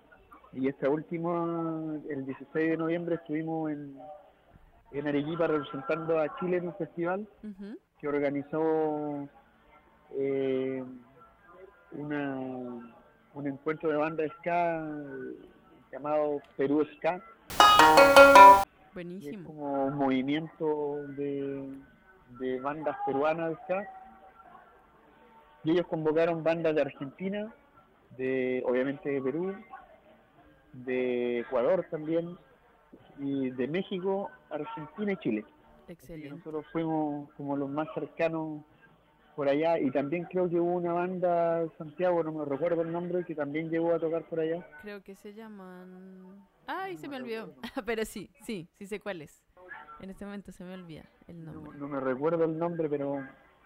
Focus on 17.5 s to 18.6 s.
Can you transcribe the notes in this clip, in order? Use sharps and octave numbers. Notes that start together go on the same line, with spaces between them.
G#4
D#3
C#4
C#4
G3